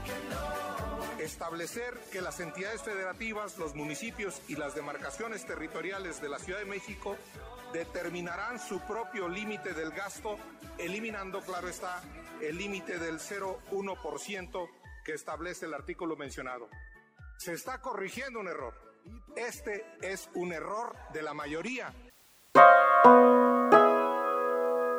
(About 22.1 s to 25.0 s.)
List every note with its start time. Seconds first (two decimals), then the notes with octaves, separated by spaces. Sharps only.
22.55 C5 C#5 D#5 F5
23.04 B3
23.72 G#4 E5